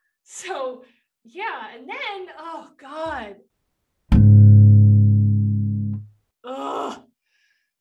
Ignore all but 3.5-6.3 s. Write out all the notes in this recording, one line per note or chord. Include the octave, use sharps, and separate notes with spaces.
G#2 C#3